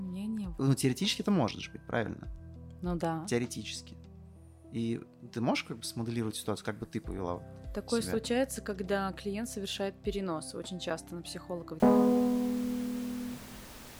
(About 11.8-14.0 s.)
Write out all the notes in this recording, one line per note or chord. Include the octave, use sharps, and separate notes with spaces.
G#3 B3